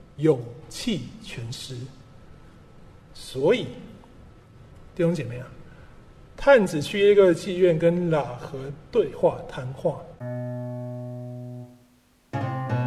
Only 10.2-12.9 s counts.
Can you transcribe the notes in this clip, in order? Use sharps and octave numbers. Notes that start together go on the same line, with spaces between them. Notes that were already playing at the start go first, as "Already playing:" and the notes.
Already playing: B2
C#3
C3
B2